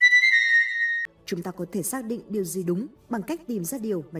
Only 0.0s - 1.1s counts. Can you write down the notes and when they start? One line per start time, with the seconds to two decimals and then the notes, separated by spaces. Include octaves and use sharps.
0.01 B6
0.12 B6
0.22 C7
0.32 A#6